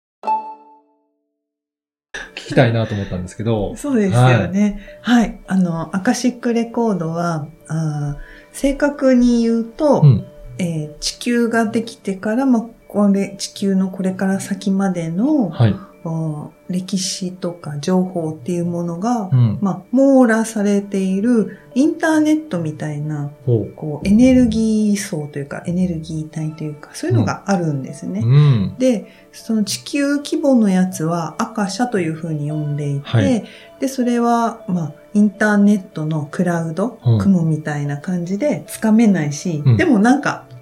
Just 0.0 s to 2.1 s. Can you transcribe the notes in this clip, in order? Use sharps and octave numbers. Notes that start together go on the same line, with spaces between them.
A3 D4 A5